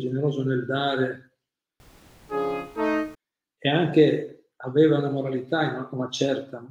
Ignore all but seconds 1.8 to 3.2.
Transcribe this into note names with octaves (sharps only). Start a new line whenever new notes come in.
C#3 F3 C#4 D4 G#4
A3 D#4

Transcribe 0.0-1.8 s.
generoso nel dare,